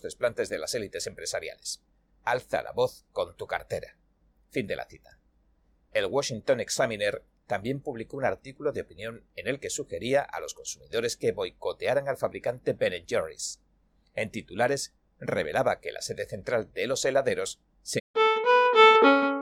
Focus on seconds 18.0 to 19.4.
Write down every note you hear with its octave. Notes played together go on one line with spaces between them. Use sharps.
A4
B4
A4
C#4